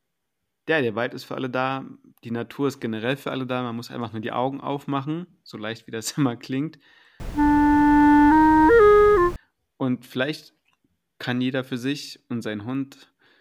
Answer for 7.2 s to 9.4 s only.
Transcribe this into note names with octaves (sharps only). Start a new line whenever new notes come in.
D4
D#4
A#4
G#4
F4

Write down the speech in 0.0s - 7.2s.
ja, der Wald ist für alle da, die Natur ist generell für alle da, man muss einfach nur die Augen aufmachen, so leicht wie das immer klingt.